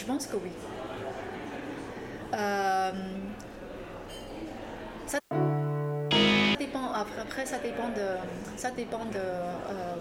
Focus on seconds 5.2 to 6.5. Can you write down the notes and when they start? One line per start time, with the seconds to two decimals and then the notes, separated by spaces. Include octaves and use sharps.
5.31 D3 E4 F#4
6.12 G#1 B3 E4 G#4 A#4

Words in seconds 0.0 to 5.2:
pense que oui. Euh, ça